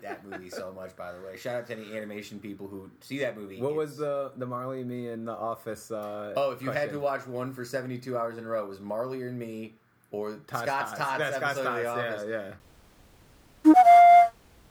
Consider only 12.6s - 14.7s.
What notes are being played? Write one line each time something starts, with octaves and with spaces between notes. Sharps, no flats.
D#4
F#5
F5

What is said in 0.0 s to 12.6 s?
that movie so much. By the way, shout out to any animation people who see that movie. What was the the Marley and Me in the Office? Uh, Oh, if you had to watch one for seventy-two hours in a row, it was Marley and Me or Tots, Scott's Tots. Tots Yeah, episode Scott's of The Tots, Office. yeah.